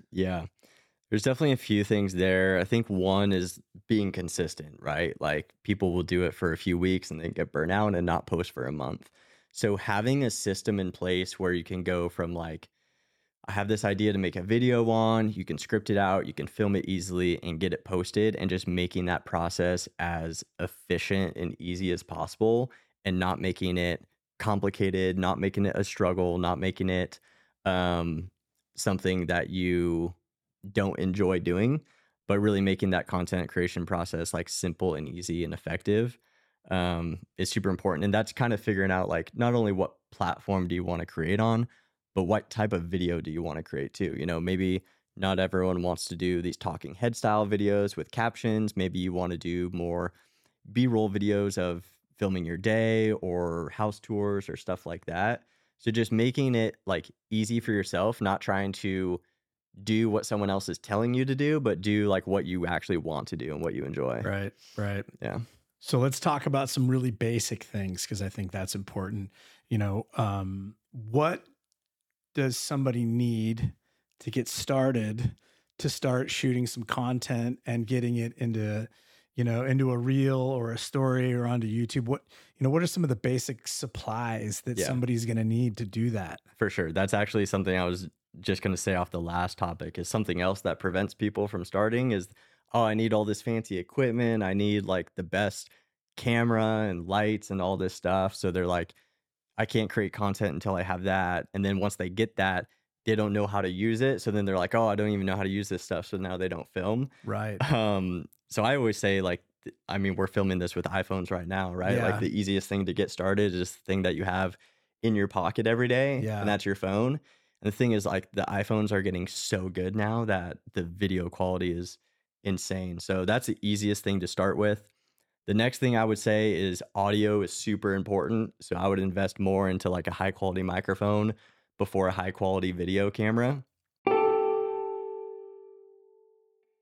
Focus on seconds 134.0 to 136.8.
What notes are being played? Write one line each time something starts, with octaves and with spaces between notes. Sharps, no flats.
G4 A4